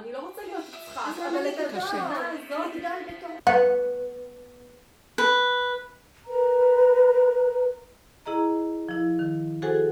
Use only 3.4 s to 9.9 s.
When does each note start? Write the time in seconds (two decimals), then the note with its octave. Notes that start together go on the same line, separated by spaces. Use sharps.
3.47 B3 F#5
5.18 B4
6.27 A#4 B4 A#5
8.26 E4 G#4 D#5 A#5
8.89 F3 E4
9.19 D#3
9.62 F#4 G#4 A4 C5 F#5 G#5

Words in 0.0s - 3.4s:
אני לא רוצה להיות אז אבל. הזאת, לגדול